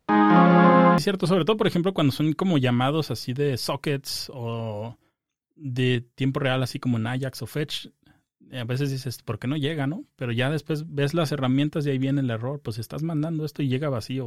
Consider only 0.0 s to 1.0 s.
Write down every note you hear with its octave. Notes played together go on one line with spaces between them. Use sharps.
G#3 D#4
F3
C#4
G#3
C#4
C4
F3